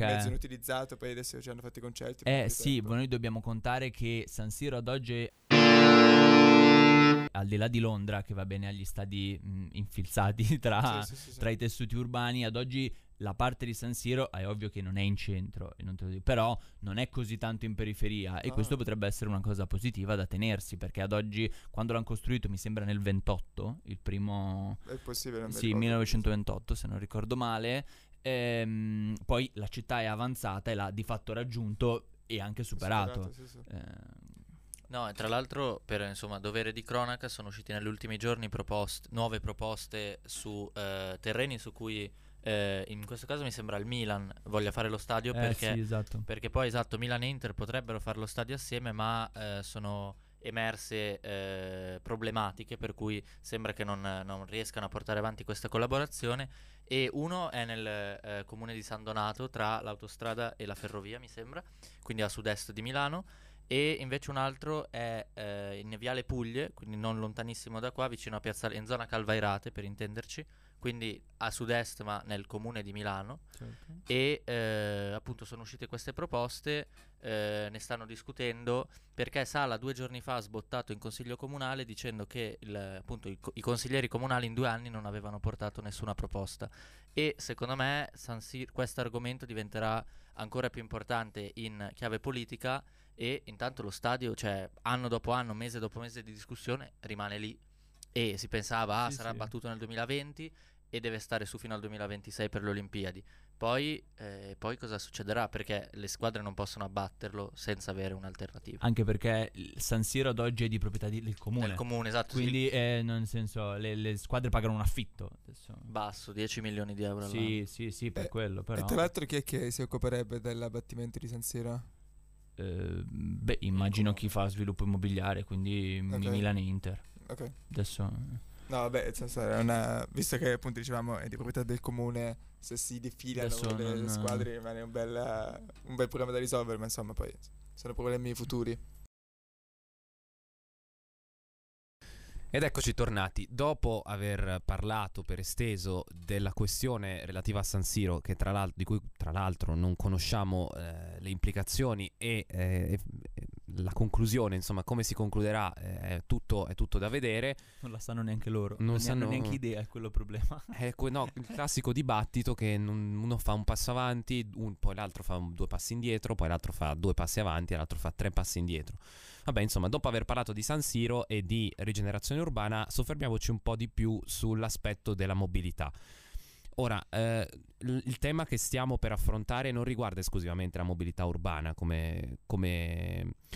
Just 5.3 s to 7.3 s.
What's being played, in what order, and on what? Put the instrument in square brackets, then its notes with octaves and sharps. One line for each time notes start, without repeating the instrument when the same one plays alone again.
[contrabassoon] A#2 [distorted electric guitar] D3